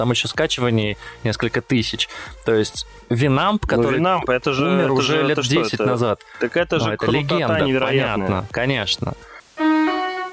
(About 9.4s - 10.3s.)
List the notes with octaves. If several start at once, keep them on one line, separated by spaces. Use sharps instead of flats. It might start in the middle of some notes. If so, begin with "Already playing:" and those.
D#4
F#4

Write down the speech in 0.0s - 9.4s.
Там еще скачиваний несколько тысяч. То есть, Винамп, ну, который ну, это же, умер это уже же, лет это 10 это, назад. Так это же это легенда, невероятная. понятно, конечно.